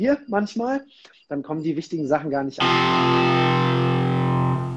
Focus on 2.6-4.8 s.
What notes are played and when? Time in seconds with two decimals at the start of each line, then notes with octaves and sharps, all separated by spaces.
2.62 C3 F3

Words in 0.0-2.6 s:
wir manchmal, dann kommen die wichtigen Sachen gar nicht